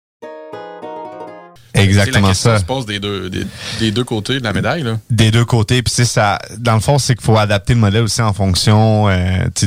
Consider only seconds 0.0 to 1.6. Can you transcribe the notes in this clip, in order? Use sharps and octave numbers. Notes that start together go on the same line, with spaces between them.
D#4 A#4 C#5
F3 G#4 B4
D#4 F#4 A#4
G#4
F#4
F3
A#4
F4 G#4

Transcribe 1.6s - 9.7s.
Exactement la ça. se pose des deux, des, des deux côtés de la médaille. Là. des deux côtés. Puis ça. Dans le fond, c'est qu'il faut adapter le modèle aussi en fonction euh, tu sais,